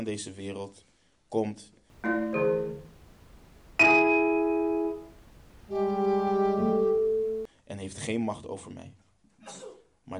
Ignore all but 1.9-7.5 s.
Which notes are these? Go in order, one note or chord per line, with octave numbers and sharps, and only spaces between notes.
A3 E4 D5
D3 E3 G#4 C5
E4 G#4 D#7
G3 G#3 G4
A3